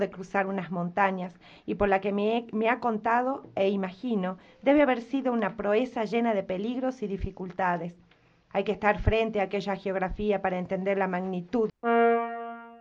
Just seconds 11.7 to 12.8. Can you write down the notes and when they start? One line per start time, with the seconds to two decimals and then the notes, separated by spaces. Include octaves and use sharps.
11.84 A#3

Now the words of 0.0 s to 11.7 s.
de cruzar unas montañas, y por la que me, me ha contado e imagino, debe haber sido una proeza llena de peligros y dificultades. Hay que estar frente a aquella geografía para entender la magnitud